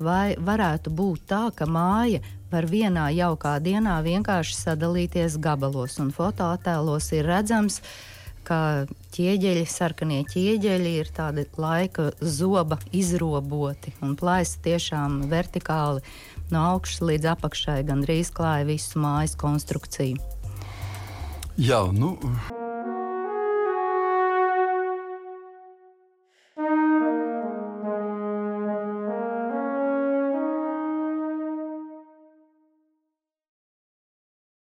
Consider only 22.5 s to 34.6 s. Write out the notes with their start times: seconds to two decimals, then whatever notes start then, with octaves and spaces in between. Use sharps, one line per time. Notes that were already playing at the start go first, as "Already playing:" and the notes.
Already playing: A#3
22.83 F#4
23.25 G#4
23.66 F#4
26.58 D#4
27.00 A#3
27.42 G#3
27.83 G#3
28.67 G#3
29.08 A#3
29.50 C#4
30.34 D#4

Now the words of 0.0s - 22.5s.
Vai varētu būt tā, ka māja var vienā jaukā dienā vienkārši sadalīties gabalos, un fotoattēlos ir redzams, ka ķieģeļi, sarkanie ķieģeļi ir tādi laika zoba izroboti, un plaisa tiešām vertikāli no augšas līdz apakšai gandrīz klāja visu mājas konstrukciju. Jā, nu,